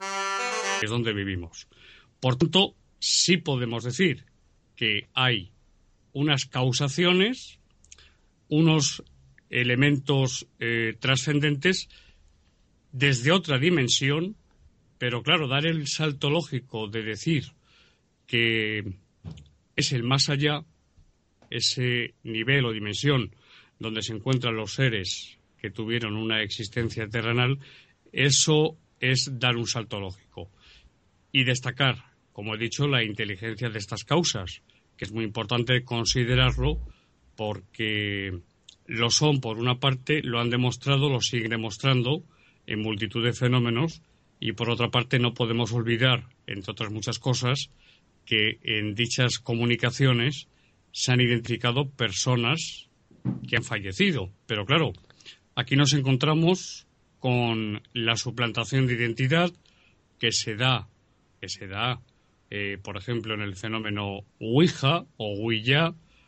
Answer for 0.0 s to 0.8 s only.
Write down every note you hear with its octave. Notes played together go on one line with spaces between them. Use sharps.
G3
B3
A3
G3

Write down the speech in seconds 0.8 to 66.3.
es donde vivimos. Por tanto, sí podemos decir que hay unas causaciones, unos elementos eh, trascendentes desde otra dimensión, pero claro, dar el salto lógico de decir que es el más allá, ese nivel o dimensión donde se encuentran los seres que tuvieron una existencia terrenal, eso es dar un salto lógico. Y destacar, como he dicho, la inteligencia de estas causas, que es muy importante considerarlo porque lo son, por una parte, lo han demostrado, lo siguen demostrando en multitud de fenómenos, y por otra parte no podemos olvidar, entre otras muchas cosas, que en dichas comunicaciones se han identificado personas que han fallecido. Pero claro, aquí nos encontramos con la suplantación de identidad que se da, que se da, eh, por ejemplo, en el fenómeno Ouija o Ouija,